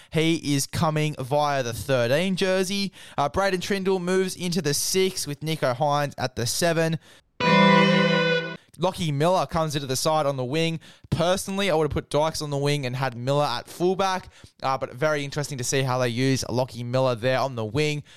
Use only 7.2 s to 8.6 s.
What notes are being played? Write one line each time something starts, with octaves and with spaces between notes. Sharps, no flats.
E3 G3 B4 C5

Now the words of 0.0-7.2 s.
He is coming via the 13 jersey. Uh, Braydon Trindall moves into the six with Nicho Hynes at the seven.